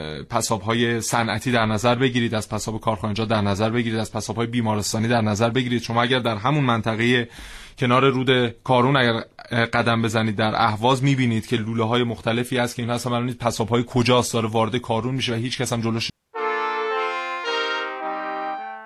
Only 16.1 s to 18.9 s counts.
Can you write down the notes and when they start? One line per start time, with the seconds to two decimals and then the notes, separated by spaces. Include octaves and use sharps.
16.33 A#3 D4 F4 A4
16.88 C4 F4
17.43 C4 D#4 G4 A#4
17.99 G3 C4 D#4 G4 G5
18.54 A3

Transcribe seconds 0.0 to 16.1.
پساب های صنعتی در نظر بگیرید از پساب کارخانجات در نظر بگیرید از پساب های بیمارستانی در نظر بگیرید. شما اگر در همون منطقه کنار رود کارون اگر قدم بزنید در اهواز می‌بینید که لوله های مختلفی هست که این اصلا معلومید پساب های کجاست؟ داره وارد کارون میشه و هیچ کس هم جلوش